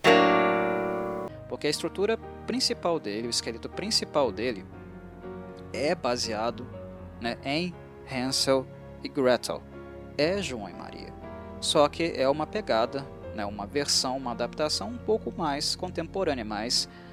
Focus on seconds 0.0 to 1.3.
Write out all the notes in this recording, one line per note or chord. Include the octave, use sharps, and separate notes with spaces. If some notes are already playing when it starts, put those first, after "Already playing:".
A2 F#3 A#3 D4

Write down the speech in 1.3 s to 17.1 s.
Porque a estrutura principal dele, o esqueleto principal dele, é baseado né, em Hansel e Gretel. É João e Maria. Só que é uma pegada né, uma versão, uma adaptação um pouco mais contemporânea, mais